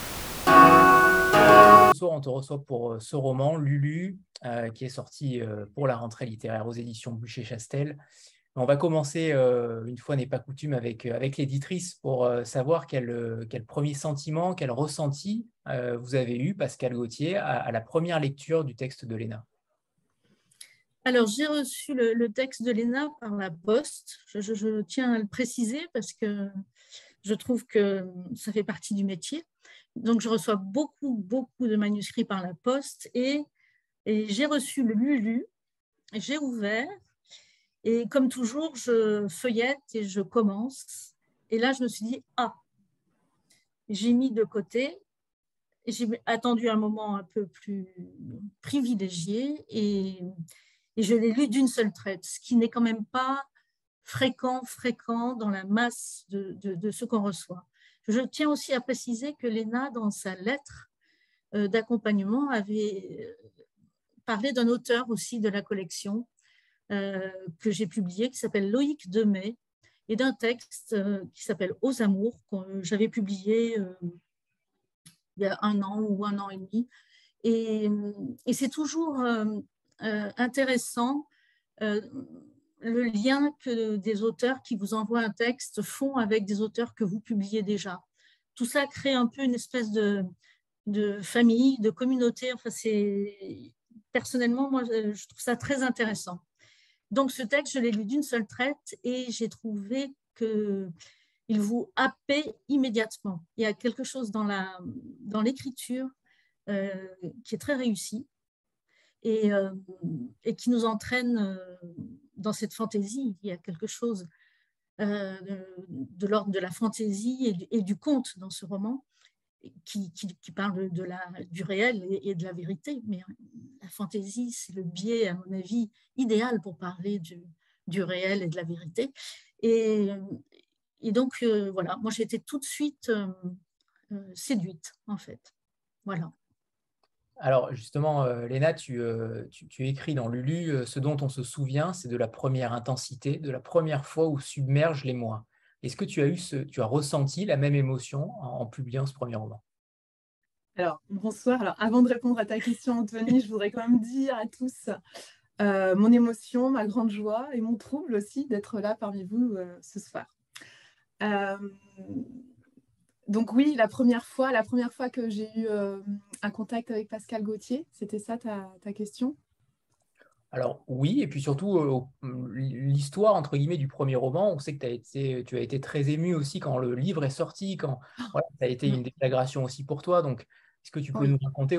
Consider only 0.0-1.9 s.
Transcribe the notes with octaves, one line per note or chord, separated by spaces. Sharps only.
F#2 E3 B3 F#4
G#2 G#3 B3 G#4
F#4
F#4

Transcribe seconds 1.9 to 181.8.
soir, on te reçoit pour ce roman, Lulu, qui est sorti pour la rentrée littéraire aux éditions Boucher-Chastel. On va commencer, euh, une fois n'est pas coutume, avec, euh, avec l'éditrice pour euh, savoir quel, quel, premier sentiment, quel ressenti vous avez eu, Pascal Gauthier, à, la première lecture du texte de Léna. Alors, j'ai reçu le, texte de Léna par la poste. Je, tiens à le préciser parce que je trouve que ça fait partie du métier. Donc, je reçois beaucoup, beaucoup de manuscrits par la poste et, et j'ai reçu le Lulu, j'ai ouvert et comme toujours, je feuillette et je commence. Et là, je me suis dit, ah, j'ai mis de côté, j'ai attendu un moment un peu plus privilégié et, je l'ai lu d'une seule traite, ce qui n'est quand même pas fréquent, fréquent dans la masse de, de, ce qu'on reçoit. Je tiens aussi à préciser que Léna, dans sa lettre euh, d'accompagnement, avait euh, parlé d'un auteur aussi de la collection que j'ai publié qui s'appelle Loïc Demet et d'un texte euh, qui s'appelle Aux amours que j'avais publié euh, il y a un an ou un an et demi. Et, c'est toujours intéressant le lien que des auteurs qui vous envoient un texte font avec des auteurs que vous publiez déjà. Tout ça crée un peu une espèce de, famille, de communauté. Enfin, personnellement, moi, je trouve ça très intéressant. Donc ce texte, je l'ai lu d'une seule traite et j'ai trouvé qu'il vous happait immédiatement. Il y a quelque chose dans l'écriture euh, qui est très réussi et, euh, qui nous entraîne euh, dans cette fantaisie. Il y a quelque chose de, l'ordre de la fantaisie et du, conte dans ce roman qui, parle de la, du réel et, de la vérité. Mais la fantaisie, c'est le biais, à mon avis, idéal pour parler du, du réel et de la vérité. Et, et donc, euh, voilà, moi, j'ai été tout de suite euh, euh, séduite, en fait. Voilà. Alors, justement, Léna, tu, tu, tu, écris dans Lulu, ce dont on se souvient, c'est de la première intensité, de la première fois où submerge les mois. Est-ce que tu as eu tu as ressenti la même émotion en, publiant ce premier roman? Alors, bonsoir. Alors, avant de répondre à ta question, Anthony, je voudrais quand même dire à tous euh, mon émotion, ma grande joie et mon trouble aussi d'être là parmi vous euh, ce soir. Euh, donc oui, la première fois, la première fois que j'ai eu un contact avec Pascal Gauthier, c'était ça ta question? Alors oui, et puis surtout euh, l'histoire entre guillemets du premier roman, on sait que as été, tu as été très ému aussi quand le livre est sorti, quand ça a été une déflagration aussi pour toi. Donc, est-ce que tu peux nous raconter